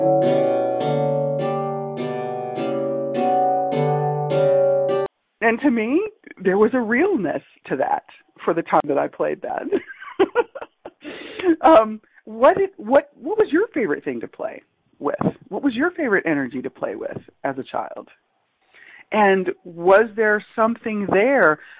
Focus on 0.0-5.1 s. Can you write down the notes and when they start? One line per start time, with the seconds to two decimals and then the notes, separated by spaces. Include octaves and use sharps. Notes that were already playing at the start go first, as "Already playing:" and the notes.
Already playing: D3 F#3 C#4 E4
0.22 B2 G3 C#4
0.80 D3 A#3 C#4
1.39 G3 A#3 D4 G4
1.97 B2 G3 A#3 D4
2.55 C#3 G3 A#3 E4
3.14 C#3 G3 B3 F#4
3.72 D3 G3 B3 D4
4.30 C#3 G3 C#4
4.89 D4 G4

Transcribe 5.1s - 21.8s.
And to me, there was a realness to that for the time that I played that. um, what did, what what was your favorite thing to play with? What was your favorite energy to play with as a child? And was there something there